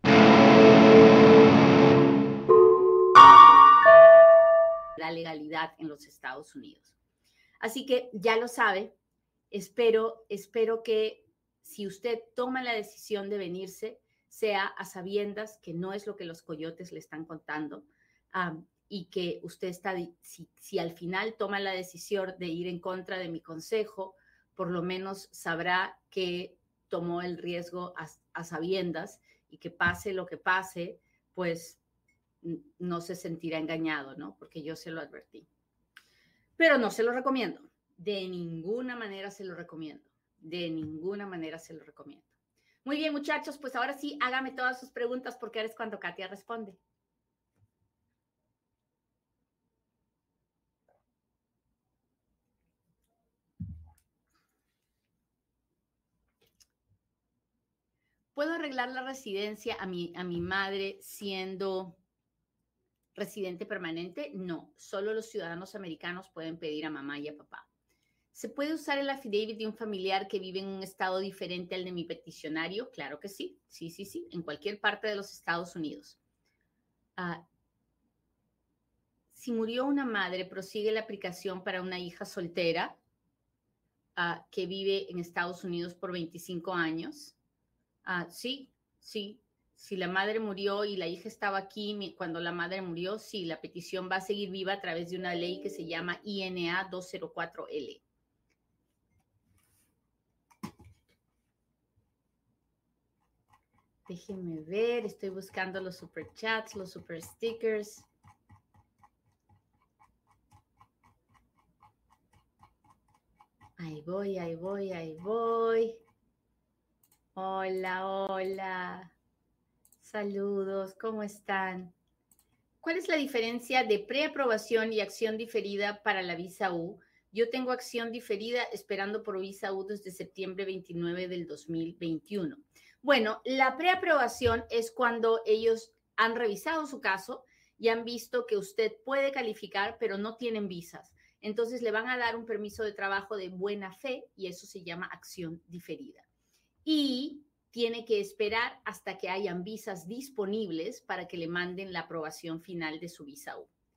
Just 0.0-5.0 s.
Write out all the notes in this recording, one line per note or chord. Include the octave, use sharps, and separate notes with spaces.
C#2 A2 A4
F#4 A4 C6
A#5 C#6 D6 F#6
E5 A6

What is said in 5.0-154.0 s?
da legalidad en los Estados Unidos. Así que ya lo sabe. Espero, espero que si usted toma la decisión de venirse, sea a sabiendas que no es lo que los coyotes le están contando y que usted está, si, si al final toma la decisión de ir en contra de mi consejo, por lo menos sabrá que tomó el riesgo a, sabiendas y que pase lo que pase, pues no se sentirá engañado, ¿no? Porque yo se lo advertí. Pero no se lo recomiendo. De ninguna manera se lo recomiendo. De ninguna manera se lo recomiendo. Muy bien, muchachos, pues ahora sí, hágame todas sus preguntas porque ahora es cuando Katia responde. ¿Puedo arreglar la residencia a mi, a mi madre siendo residente permanente? No, solo los ciudadanos americanos pueden pedir a mamá y a papá. ¿Se puede usar el affidavit de un familiar que vive en un estado diferente al de mi peticionario? Claro que sí, sí, sí, sí, en cualquier parte de los Estados Unidos. Ah, si murió una madre, prosigue la aplicación para una hija soltera ah, que vive en Estados Unidos por 25 años. Ah, sí, sí. Si la madre murió y la hija estaba aquí cuando la madre murió, sí, la petición va a seguir viva a través de una ley que se llama INA 204L. Déjenme ver, estoy buscando los super chats, los super stickers. Ahí voy, ahí voy, ahí voy. Hola, hola. Saludos, ¿cómo están? ¿Cuál es la diferencia de preaprobación y acción diferida para la visa U? Yo tengo acción diferida esperando por visa U desde septiembre 29 del 2021. Bueno, la preaprobación es cuando ellos han revisado su caso y han visto que usted puede calificar, pero no tienen visas. Entonces le van a dar un permiso de trabajo de buena fe y eso se llama acción diferida. Y tiene que esperar hasta que hayan visas disponibles para que le manden la aprobación final de su visa U.